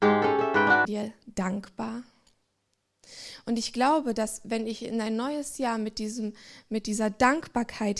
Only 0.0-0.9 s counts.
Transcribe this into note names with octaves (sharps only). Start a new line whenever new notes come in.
G#2 G#3 G4
C#4 A4
A4 E5
G#2 B4 G5
D4 F#4